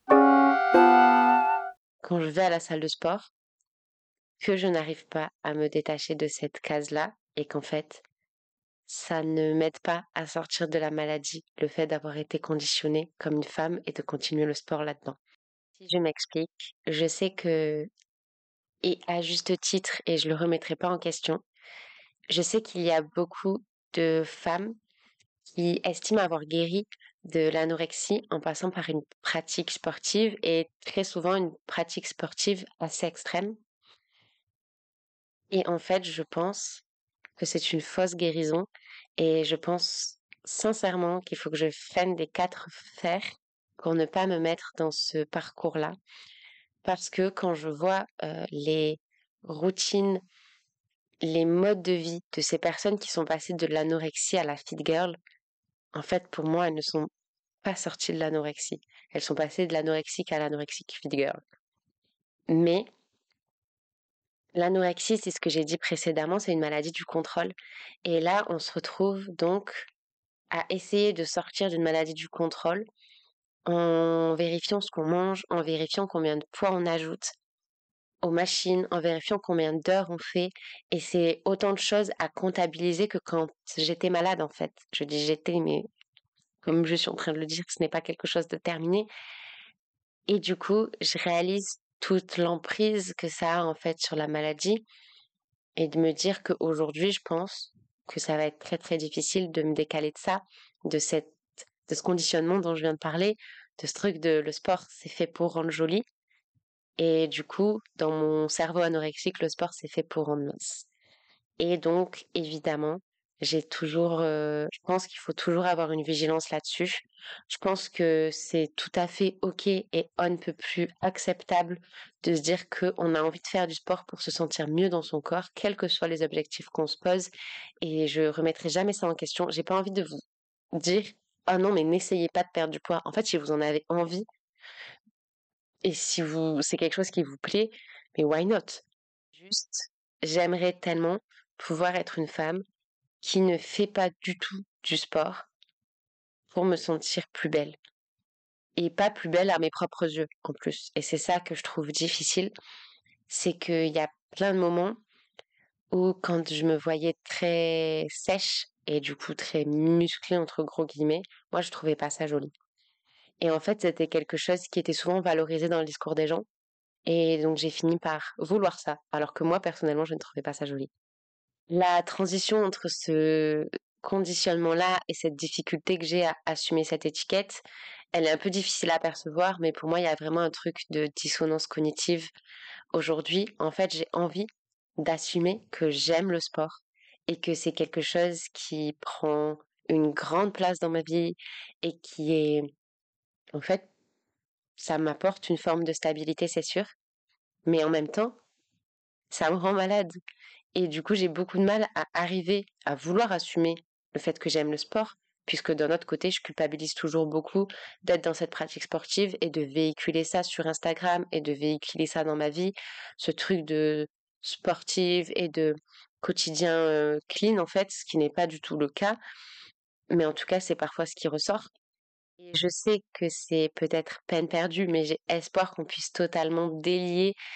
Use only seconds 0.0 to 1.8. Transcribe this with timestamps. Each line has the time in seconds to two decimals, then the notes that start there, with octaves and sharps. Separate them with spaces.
0.10 C#4 G4 G#4 D5 F5 F#5 C#6
0.74 B3 F4 C5 A5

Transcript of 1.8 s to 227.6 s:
quand je vais à la salle de sport, que je n'arrive pas à me détacher de cette case-là et qu'en fait, ça ne m'aide pas à sortir de la maladie, le fait d'avoir été conditionnée comme une femme et de continuer le sport là-dedans. Si je m'explique, je sais que et à juste titre, et je le remettrai pas en question. Je sais qu'il y a beaucoup de femmes qui estiment avoir guéri de l'anorexie en passant par une pratique sportive et très souvent une pratique sportive assez extrême. Et en fait, je pense que c'est une fausse guérison et je pense sincèrement qu'il faut que je freine des quatre fers pour ne pas me mettre dans ce parcours-là parce que quand je vois euh, les routines, les modes de vie de ces personnes qui sont passées de l'anorexie à la fit girl, en fait, pour moi, elles ne sont pas sorties de l'anorexie. Elles sont passées de l'anorexique à l'anorexique fit girl. Mais l'anorexie, c'est ce que j'ai dit précédemment, c'est une maladie du contrôle. Et là, on se retrouve donc à essayer de sortir d'une maladie du contrôle en vérifiant ce qu'on mange, en vérifiant combien de poids on ajoute aux machines, en vérifiant combien d'heures on fait. Et c'est autant de choses à comptabiliser que quand j'étais malade, en fait. Je dis j'étais, mais comme je suis en train de le dire, ce n'est pas quelque chose de terminé. Et du coup, je réalise toute l'emprise que ça a, en fait, sur la maladie. Et de me dire qu'aujourd'hui, je pense que ça va être très, très difficile de me décaler de ça, de cette de ce conditionnement dont je viens de parler, de ce truc de le sport c'est fait pour rendre joli. Et du coup, dans mon cerveau anorexique, le sport c'est fait pour rendre mince. Et donc, évidemment, j'ai toujours, euh, je pense qu'il faut toujours avoir une vigilance là-dessus. Je pense que c'est tout à fait ok et on ne peut plus acceptable de se dire qu'on a envie de faire du sport pour se sentir mieux dans son corps, quels que soient les objectifs qu'on se pose. Et je remettrai jamais ça en question. J'ai pas envie de vous dire ah non, mais n'essayez pas de perdre du poids. En fait, si vous en avez envie, et si vous, c'est quelque chose qui vous plaît, mais why not? Juste, j'aimerais tellement pouvoir être une femme qui ne fait pas du tout du sport pour me sentir plus belle. Et pas plus belle à mes propres yeux, en plus. Et c'est ça que je trouve difficile. C'est qu'il y a plein de moments où quand je me voyais très sèche et du coup très musclé entre gros guillemets, moi je trouvais pas ça joli. Et en fait, c'était quelque chose qui était souvent valorisé dans le discours des gens. Et donc j'ai fini par vouloir ça, alors que moi personnellement je ne trouvais pas ça joli. La transition entre ce conditionnement-là et cette difficulté que j'ai à assumer cette étiquette, elle est un peu difficile à percevoir, mais pour moi il y a vraiment un truc de dissonance cognitive. Aujourd'hui, en fait, j'ai envie d'assumer que j'aime le sport, et que c'est quelque chose qui prend une grande place dans ma vie et qui est, en fait, ça m'apporte une forme de stabilité, c'est sûr. Mais en même temps, ça me rend malade. Et du coup, j'ai beaucoup de mal à arriver à vouloir assumer le fait que j'aime le sport, puisque d'un autre côté, je culpabilise toujours beaucoup d'être dans cette pratique sportive et de véhiculer ça sur Instagram et de véhiculer ça dans ma vie, ce truc de sportive et de quotidien clean en fait, ce qui n'est pas du tout le cas. Mais en tout cas, c'est parfois ce qui ressort. Et je sais que c'est peut-être peine perdue, mais j'ai espoir qu'on puisse totalement délier